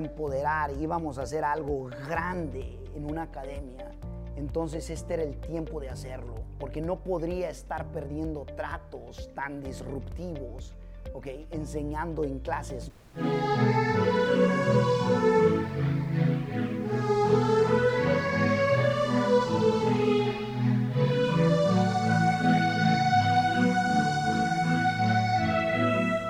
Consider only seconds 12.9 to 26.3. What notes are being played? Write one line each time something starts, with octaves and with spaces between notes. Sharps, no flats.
C#3 E3 B3 G#4
B2 G#3 B3 A4
G#2 F#3 A3 B4
C#3 F#3 B3 C#5
E2 B2 G#3 B4
A2 F#3 B3 A4
F#2 C#3 E3 A3
E2 C#3 E3
C#3 E3 B3
A2 G#3 B3
B2 A3 G#4
E2 B2 G#3 B3 A4
E2 B2 A3 B4
F#2 C#3 E3 G#3 B3 C#5
G#2 E3 G#3 B3 C#5
B2 A3 D5
B2 G#3 B3 B4
G#2 E3 A3 A4
B2 G#3 B3 G#4
B2 A3
B2 G#3 B3
C#3 F#3 A3 B4
E2 C#3 E3 D5
A2 F#3 A3 F#5
A2 E3 A3 F#5
A2 E3 G#3 B3 F#5
C#3 E3 A3
G#2 E3 B3
A2 F#3 B3 F#5
E2 D3 A3
F#2 E3 A3 F#5
A2 E3 B3
A2 F#3 A3 F#5
F#2 E3 A3 E5
A2 F#3 B3 E5